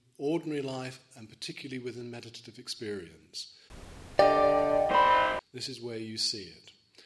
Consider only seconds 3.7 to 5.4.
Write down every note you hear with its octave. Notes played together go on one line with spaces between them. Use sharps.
D3 G4 D5 D#5
D#3 C5 B5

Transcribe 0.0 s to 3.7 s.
ordinary life and particularly within meditative experience.